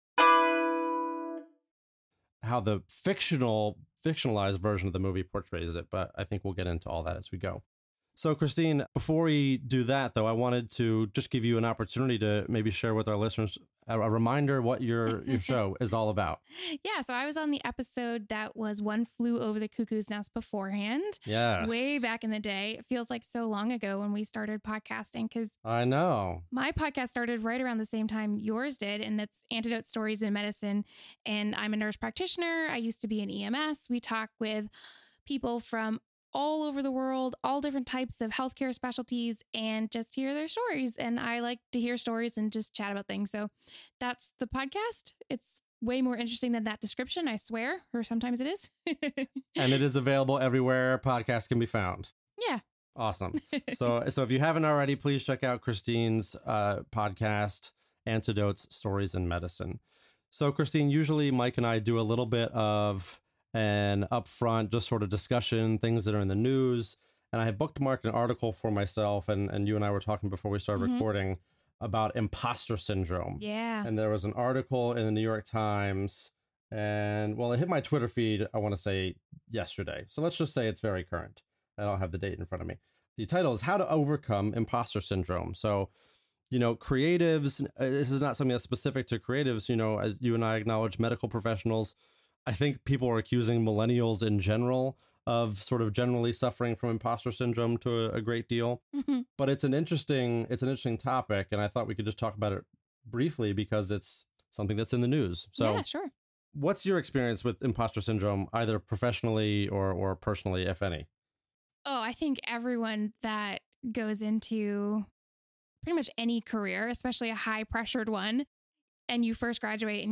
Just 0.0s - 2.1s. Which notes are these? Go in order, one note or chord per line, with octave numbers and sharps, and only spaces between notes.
D4 E4 B4